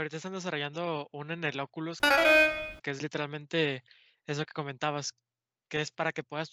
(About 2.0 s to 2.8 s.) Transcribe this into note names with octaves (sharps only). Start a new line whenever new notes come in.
D4
C#4
E4
D#4